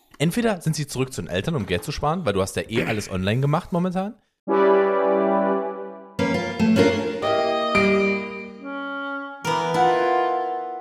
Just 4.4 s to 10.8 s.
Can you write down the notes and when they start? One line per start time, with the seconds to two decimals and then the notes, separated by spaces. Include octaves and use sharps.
4.47 G3 C#4 E4 G4 B4 D5
6.19 A#3 C#4 B4
6.34 F4
6.59 A3
6.76 C#4 D4 F4 A#4
7.22 A#3 E4 G4 D#5
7.75 G3 D7
8.58 C#4
9.44 E3 B3 A#4
9.74 E4 F4 F#5 A5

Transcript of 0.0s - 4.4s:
entweder sind sie zurück zu den Eltern, um Geld zu sparen, weil du hast ja eh alles online gemacht momentan,